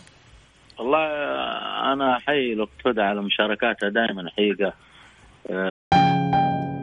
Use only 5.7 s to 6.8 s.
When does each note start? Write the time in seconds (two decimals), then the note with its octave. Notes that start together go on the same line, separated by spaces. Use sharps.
5.92 C#3 F3 G5
6.33 G5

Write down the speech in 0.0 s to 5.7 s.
والله أنا احيي الاخت هدى على مشاركاتها دائما حقيقة. آه،